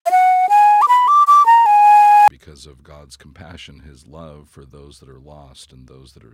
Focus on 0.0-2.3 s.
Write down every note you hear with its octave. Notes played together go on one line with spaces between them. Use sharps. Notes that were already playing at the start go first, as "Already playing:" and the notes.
F5
F#5
G#5
D6
B5
D6
D6
A#5
G#5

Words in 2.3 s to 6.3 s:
Because of God's compassion, His love for those that are lost and those that are